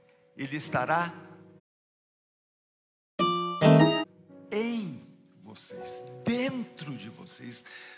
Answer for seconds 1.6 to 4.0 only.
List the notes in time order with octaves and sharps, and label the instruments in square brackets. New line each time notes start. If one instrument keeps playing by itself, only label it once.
[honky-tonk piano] F3 [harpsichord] D5
[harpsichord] D#3 A3 [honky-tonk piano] G3 C4
[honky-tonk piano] D#4 E4 G#4 [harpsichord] A#5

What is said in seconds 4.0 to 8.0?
em vocês, dentro de vocês.